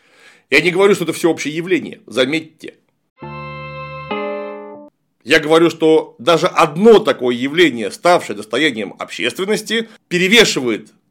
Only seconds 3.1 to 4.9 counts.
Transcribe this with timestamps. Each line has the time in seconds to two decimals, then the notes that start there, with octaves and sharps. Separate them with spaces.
3.22 D2 F4 C5 A5 C6 E6
4.11 G#3 D4 G#4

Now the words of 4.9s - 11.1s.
Я говорю, что даже одно такое явление, ставшее достоянием общественности, перевешивает